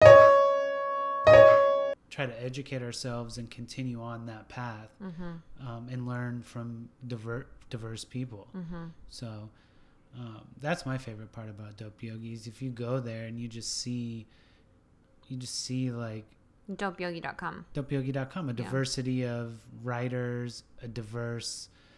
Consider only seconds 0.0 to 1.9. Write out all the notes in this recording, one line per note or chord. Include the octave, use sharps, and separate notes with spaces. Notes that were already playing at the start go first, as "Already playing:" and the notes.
D#5
C#5
D#5
C#5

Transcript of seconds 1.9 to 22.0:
try to educate ourselves and continue on that path, um, and learn from diver- diverse people. So um, that's my favorite part about Dope Yogis. If you go there and you just see, you just see like Dopeyogi.com. dopeyogi.com, a diversity of writers, a diverse